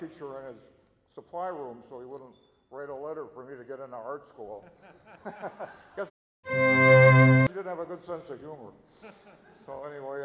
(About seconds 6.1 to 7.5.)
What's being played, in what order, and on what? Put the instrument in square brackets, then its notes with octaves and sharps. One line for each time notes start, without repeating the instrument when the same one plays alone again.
[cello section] C3 C5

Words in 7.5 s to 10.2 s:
he didn't have a good sense of humor. So anyway,